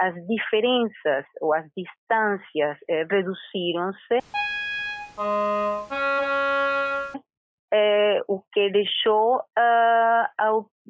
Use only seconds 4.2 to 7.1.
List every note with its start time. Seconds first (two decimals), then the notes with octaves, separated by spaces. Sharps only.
4.35 G#5
5.18 G#3
5.91 C#4
6.20 C#4